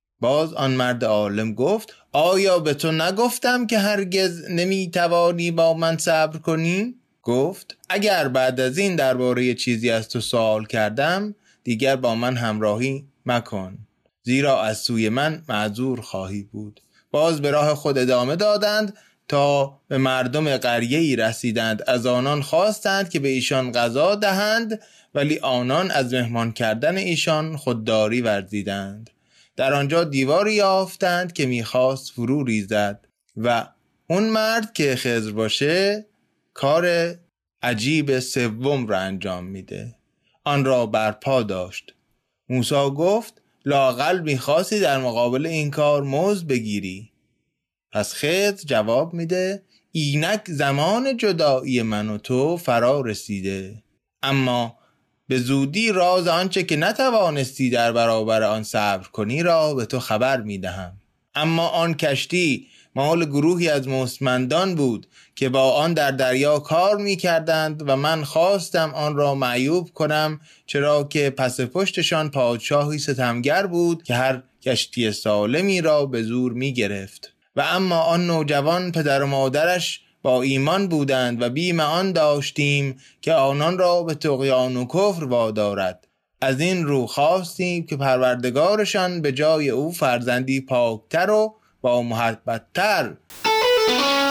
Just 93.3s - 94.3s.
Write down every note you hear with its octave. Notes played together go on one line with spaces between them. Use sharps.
A4
B4
A4
B3
C#4